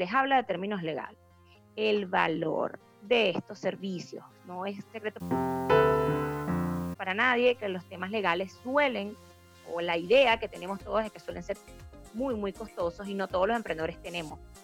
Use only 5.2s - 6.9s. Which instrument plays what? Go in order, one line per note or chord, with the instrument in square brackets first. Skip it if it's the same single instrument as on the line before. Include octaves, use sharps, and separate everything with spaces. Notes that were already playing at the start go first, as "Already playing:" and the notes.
Already playing: [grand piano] F2
C3
D2 A4 B4
D3
F2